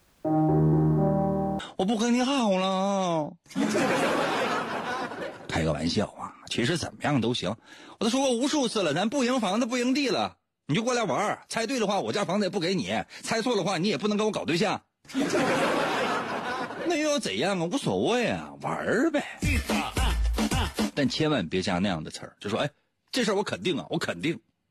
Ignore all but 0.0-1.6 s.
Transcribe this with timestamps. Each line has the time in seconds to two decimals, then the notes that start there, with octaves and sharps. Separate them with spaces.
0.25 D#3 D#5
0.48 D#2
0.73 D#2
0.97 G3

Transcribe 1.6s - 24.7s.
我不跟你好了。”开个玩笑啊！其实怎么样都行，我都说过无数次了，咱不赢房子不赢地了，你就过来玩猜对的话，我家房子也不给你；猜错的话，你也不能跟我搞对象。那又要怎样啊？无所谓啊，玩呗。但千万别加那样的词儿，就说：“哎，这事儿我肯定啊，我肯定，